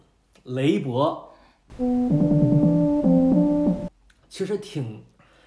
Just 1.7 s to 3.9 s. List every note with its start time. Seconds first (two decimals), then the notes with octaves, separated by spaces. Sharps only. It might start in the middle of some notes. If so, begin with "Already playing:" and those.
1.79 B3
2.10 D3 D4
2.20 E3
2.31 D3
2.42 C3
2.52 D3
2.63 E3
3.04 F3 C4
3.32 F3 D4
3.66 F3